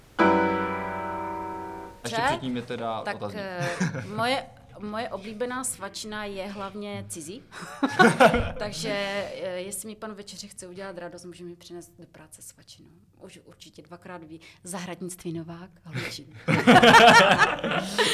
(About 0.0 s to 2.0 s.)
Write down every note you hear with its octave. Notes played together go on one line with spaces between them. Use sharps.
F#2 G3 E4 B4 F#6